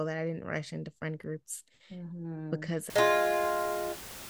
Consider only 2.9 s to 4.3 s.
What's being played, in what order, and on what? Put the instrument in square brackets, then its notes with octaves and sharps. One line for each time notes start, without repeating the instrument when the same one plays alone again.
[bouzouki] G#3 F4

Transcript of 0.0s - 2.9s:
that I didn't rush into friend groups mm-hmm. because